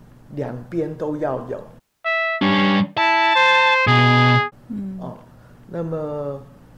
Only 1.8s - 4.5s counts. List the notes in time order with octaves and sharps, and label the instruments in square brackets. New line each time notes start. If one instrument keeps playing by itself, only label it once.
[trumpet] E5
[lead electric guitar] G3 D4 [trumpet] C#4
[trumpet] E4 [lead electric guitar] A5
[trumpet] C5
[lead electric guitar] B2 [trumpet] G#4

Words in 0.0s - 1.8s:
两边都要有，